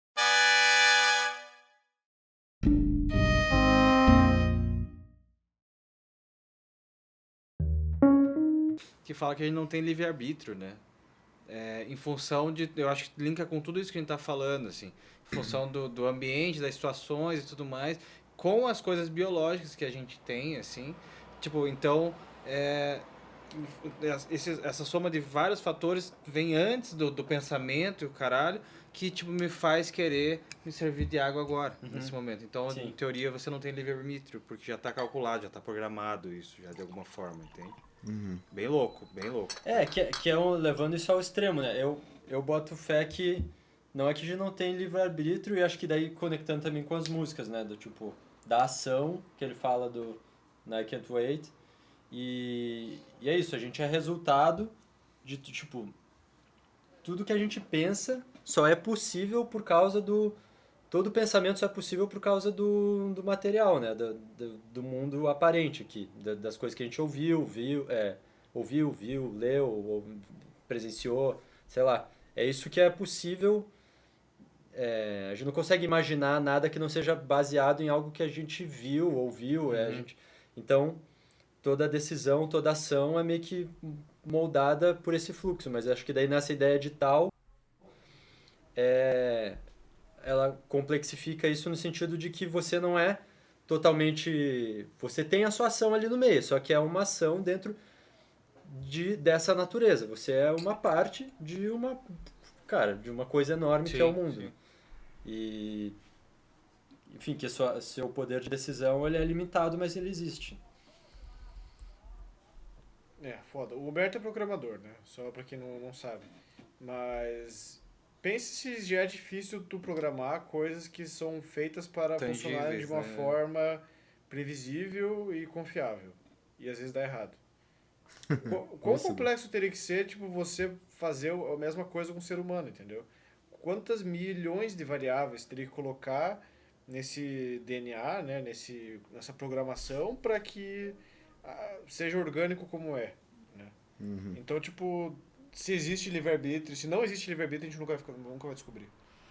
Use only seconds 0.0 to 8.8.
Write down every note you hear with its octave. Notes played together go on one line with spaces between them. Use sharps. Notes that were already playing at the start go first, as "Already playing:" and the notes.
B3 D5 G#5
D1 G#1 D4
F#1 B1 G2 D#5
G#1 G#2 C4
A#1 F2 A#3
D#2
C#4
D#4